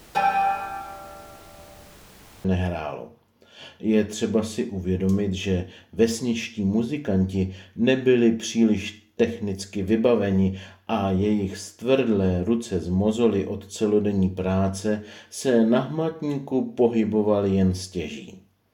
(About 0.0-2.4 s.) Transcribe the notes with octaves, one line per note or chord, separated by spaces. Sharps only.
E2 G3 A4 D5 G5 G#5